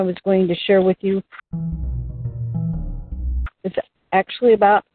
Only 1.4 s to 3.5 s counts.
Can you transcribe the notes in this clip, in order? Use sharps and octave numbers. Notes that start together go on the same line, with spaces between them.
E3
B1
B2
B2
A#2
E3
D1
B1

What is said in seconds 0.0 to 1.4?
I was going to share with you